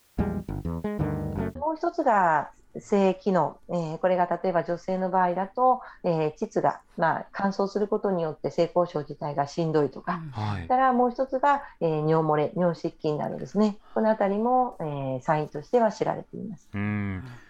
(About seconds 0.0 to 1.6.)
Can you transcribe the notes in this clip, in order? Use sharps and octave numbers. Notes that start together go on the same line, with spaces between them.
A#1 E2 G3 G#3
G1
E2
G#3
D2 G2 D3 D#3
F#1 F#2 A3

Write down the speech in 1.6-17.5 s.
もう一つが性機能、えーこれが例えば女性の場合だと、えー膣が、まあ、乾燥することによって性交渉自体がしんどいとか、はい。それからもう一つが、えー尿漏れ、尿失禁などですね、このあたりも、えーサインとしては知られています。うん